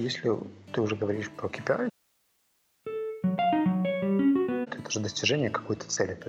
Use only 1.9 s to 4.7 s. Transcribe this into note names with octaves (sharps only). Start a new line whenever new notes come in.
A4
F#3
F5
D#4
F#3
C#5
G3
C#4
F#4
B3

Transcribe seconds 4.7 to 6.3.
то это же достижение какой-то цели. То